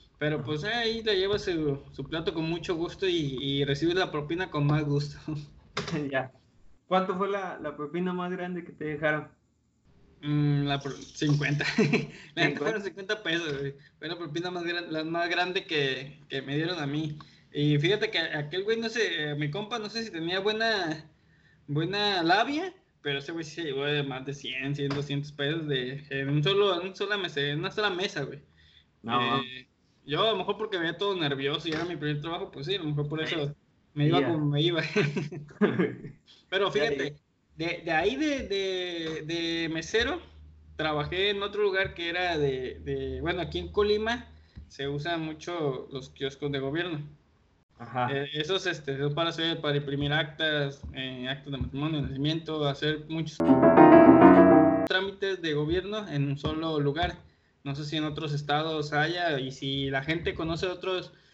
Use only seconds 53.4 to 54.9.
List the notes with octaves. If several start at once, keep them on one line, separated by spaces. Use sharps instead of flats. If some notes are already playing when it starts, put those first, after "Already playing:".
Already playing: E2
C3
E2 E4
D#3 D#4 F4
E2 E4
C3 E4
F#2 D#4 F4
F#2 E4
D#3 E4